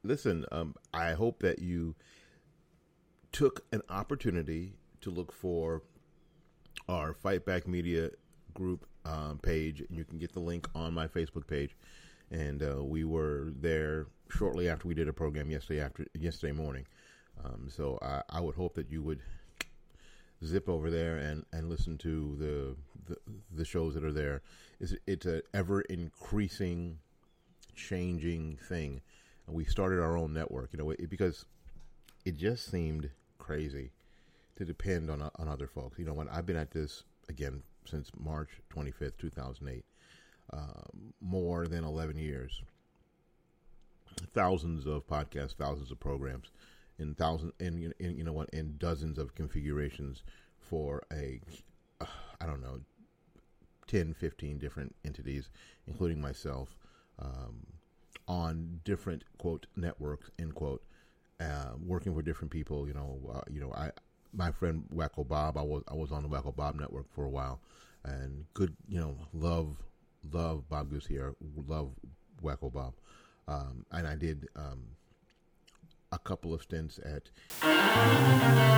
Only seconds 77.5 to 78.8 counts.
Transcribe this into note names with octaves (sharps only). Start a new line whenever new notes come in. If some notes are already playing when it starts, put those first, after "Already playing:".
D#3
F3
G3
A3
A2 A#3
C4
D4
C3
C4
C3
A#3
A3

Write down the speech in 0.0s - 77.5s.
Listen, um, I hope that you took an opportunity to look for our Fight Back Media group um, page, you can get the link on my Facebook page. And uh, we were there shortly after we did a program yesterday after yesterday morning. Um, so I, I would hope that you would zip over there and, and listen to the, the the shows that are there. It's it's an ever increasing, changing thing. And we started our own network, you know, it, because it just seemed crazy to depend on on other folks. You know, when I've been at this again since March twenty fifth, two thousand eight, uh, more than eleven years. Thousands of podcasts, thousands of programs in thousands in, in you know what in dozens of configurations for a uh, I don't know 10 15 different entities including myself um, on different quote networks end quote uh, working for different people you know uh, you know I my friend Wacko Bob I was I was on the Wacko Bob network for a while and good you know love love Bob Goose here love Wacko Bob um, and I did um, a couple of stints at